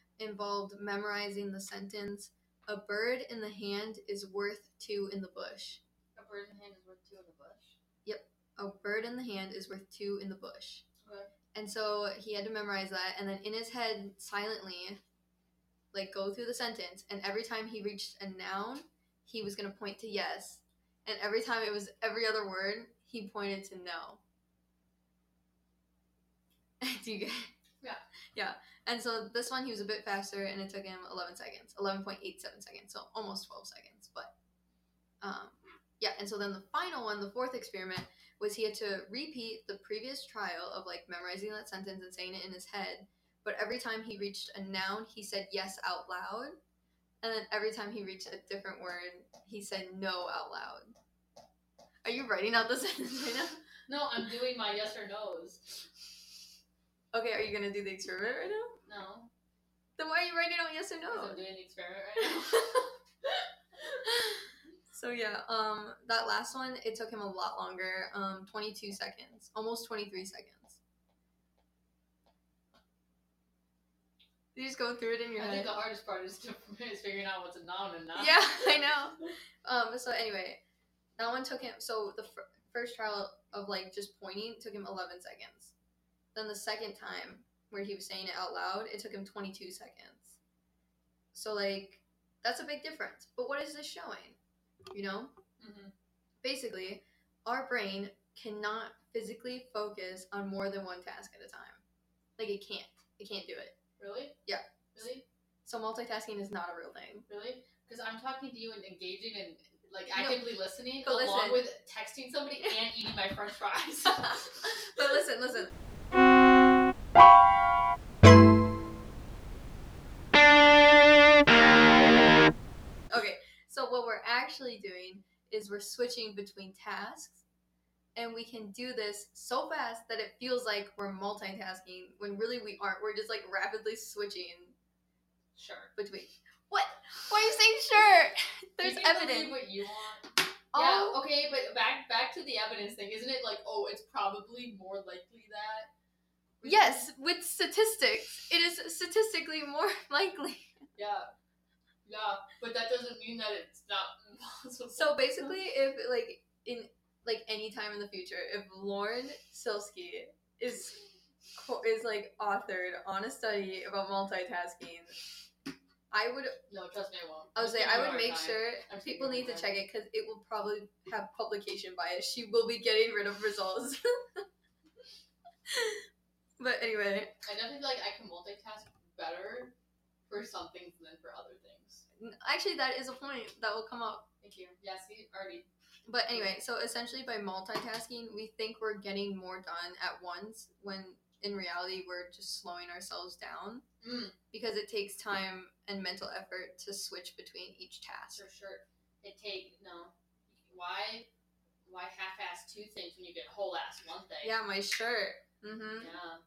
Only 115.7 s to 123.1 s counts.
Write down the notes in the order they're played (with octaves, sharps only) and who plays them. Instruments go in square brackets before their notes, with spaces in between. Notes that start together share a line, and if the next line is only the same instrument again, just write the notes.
[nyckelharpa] C4 F#4
[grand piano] F5 G5 B5 C#6
[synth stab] G2 A3 E4 B4 C6
[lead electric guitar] D4
D#2 A#3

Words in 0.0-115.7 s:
involved memorizing the sentence, "A bird in the hand is worth two in the bush." A bird in the hand is worth two in the bush. Yep. A bird in the hand is worth two in the bush. Okay. And so he had to memorize that, and then in his head, silently, like go through the sentence. And every time he reached a noun, he was gonna point to yes, and every time it was every other word, he pointed to no. Do you get? Yeah. Yeah. And so this one, he was a bit faster, and it took him 11 seconds, 11.87 seconds, so almost 12 seconds. But, um, yeah. And so then the final one, the fourth experiment, was he had to repeat the previous trial of like memorizing that sentence and saying it in his head. But every time he reached a noun, he said yes out loud. And then every time he reached a different word, he said no out loud. Are you writing out the sentence right now? No, I'm doing my yes or no's. Okay, are you gonna do the experiment right now? No, Then why are you writing out yes or no? I'm doing the experiment right now. so yeah, um, that last one it took him a lot longer, um, twenty two seconds, almost twenty three seconds. You just go through it in your I head. I think the hardest part is, to, is figuring out what's a noun and not. Yeah, I know. Um, so anyway, that one took him. So the fir- first trial of like just pointing took him eleven seconds. Then the second time where he was saying it out loud, it took him twenty two seconds. So like, that's a big difference. But what is this showing? You know, hmm basically, our brain cannot physically focus on more than one task at a time. Like it can't. It can't do it. Really? Yeah. Really? So multitasking is not a real thing. Really? Because I'm talking to you and engaging and like No. actively listening, along listen. with texting somebody and eating my French fries. but listen, listen.